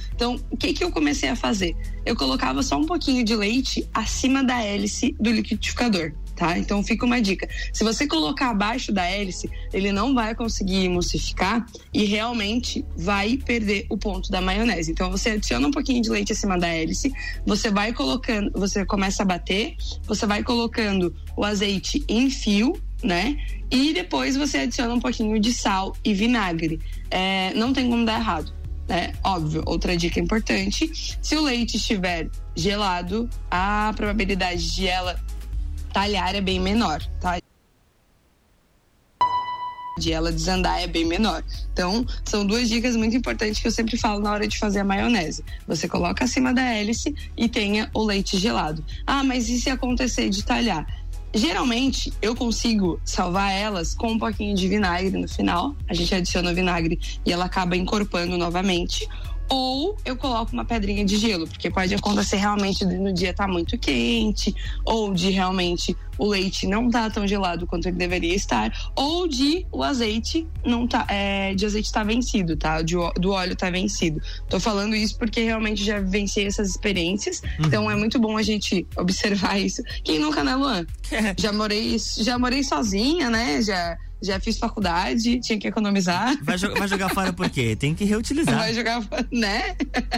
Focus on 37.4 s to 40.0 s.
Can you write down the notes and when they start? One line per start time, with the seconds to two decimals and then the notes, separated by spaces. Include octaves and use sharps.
39.21 B5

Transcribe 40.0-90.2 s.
De ela desandar é bem menor. Então, são duas dicas muito importantes que eu sempre falo na hora de fazer a maionese. Você coloca acima da hélice e tenha o leite gelado. Ah, mas e se acontecer de talhar? Geralmente eu consigo salvar elas com um pouquinho de vinagre no final. A gente adiciona o vinagre e ela acaba encorpando novamente. ou eu coloco uma pedrinha de gelo, porque pode acontecer realmente no dia tá muito quente, ou de realmente o leite não tá tão gelado quanto ele deveria estar, ou de o azeite não tá, é, de azeite tá vencido, tá? De, do óleo tá vencido. Tô falando isso porque realmente já venci essas experiências, uhum. então é muito bom a gente observar isso. Quem nunca, né, Luan? já morei, já morei sozinha, né? Já já fiz faculdade, tinha que economizar. Vai, vai jogar fora por quê? Tem que reutilizar. Vai jogar fora, né?